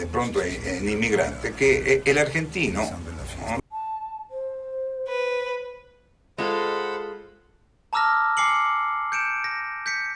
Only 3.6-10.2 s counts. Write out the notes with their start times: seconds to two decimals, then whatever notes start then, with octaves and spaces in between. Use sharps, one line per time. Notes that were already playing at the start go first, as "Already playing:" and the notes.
3.72 A5
4.31 C5
5.09 B4
6.38 G#3 F4 A4 C5 F#5 B5
7.93 A5 A#5 D6 E6 F6 A#6
8.37 G#5 D6 C7 C#7 F#7
9.12 G6 C#7 D7 E7
9.44 A#6
9.86 G6 B6 C#7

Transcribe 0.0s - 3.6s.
pronto en, en inmigrante que eh, el argentino ¿no?